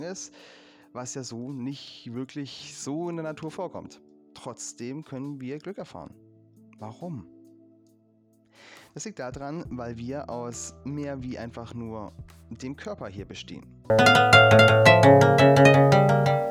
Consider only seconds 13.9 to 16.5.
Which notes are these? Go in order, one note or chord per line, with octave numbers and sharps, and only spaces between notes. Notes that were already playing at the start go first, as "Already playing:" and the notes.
Already playing: A2
B3
F5
B3
A2 F5
A2
F5
A2
F3 E5
C#3
A#3
C#3 E5
C#3
D#5
C#3
G3
A#3
G3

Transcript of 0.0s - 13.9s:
ist was ja so nicht wirklich so in der Natur vorkommt. Trotzdem können wir Glück erfahren. Warum? Das liegt daran, weil wir aus mehr wie einfach nur dem Körper hier bestehen.